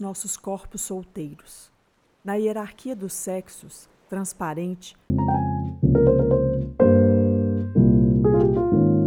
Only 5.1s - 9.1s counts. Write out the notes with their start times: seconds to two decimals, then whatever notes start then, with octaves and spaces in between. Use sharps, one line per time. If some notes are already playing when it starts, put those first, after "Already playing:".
Already playing: F2 C#3 F3 G#3 C4
5.18 A#5
5.28 G5
5.34 G#5
5.82 C#2 C3 F3 A#3 C#4
5.95 A#4
6.07 C5
6.19 A#4
6.31 C5
6.79 G2 G3 A#3 C5
7.75 C2 A#2 G3 A#3
8.24 G#4
8.34 F4
8.40 G4
8.56 F4
8.72 G#2 D#3 A#3 C#4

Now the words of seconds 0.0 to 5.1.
nossos corpos solteiros. Na hierarquia dos sexos, transparente,